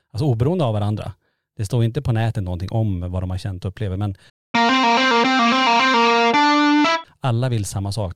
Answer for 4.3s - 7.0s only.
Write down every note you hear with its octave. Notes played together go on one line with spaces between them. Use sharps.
A#3
C4
A#3
C4
A#3
C4
A#3
C4
A#3
C4
A#3
D4
E4